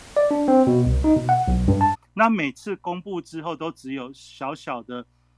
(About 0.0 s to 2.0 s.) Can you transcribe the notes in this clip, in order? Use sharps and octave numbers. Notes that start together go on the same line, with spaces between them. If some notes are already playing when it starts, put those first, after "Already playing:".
D5
D4
C4
B2
C2
D#4
B2
F#5
B1
G2
A5